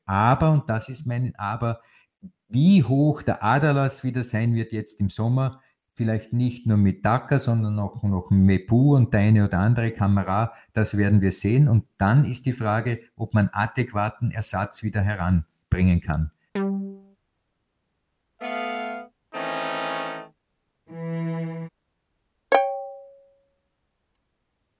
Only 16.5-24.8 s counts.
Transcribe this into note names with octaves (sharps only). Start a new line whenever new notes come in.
G3
A3 B3 F5
D#3 E3 A3 C4 C#4 D#4
E3
C#5 G5